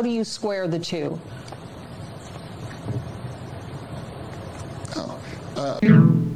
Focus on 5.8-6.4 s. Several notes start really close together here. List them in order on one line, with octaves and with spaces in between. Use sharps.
G#3 A3 E3 B2 D3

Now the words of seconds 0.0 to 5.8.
do you square the two? Uh,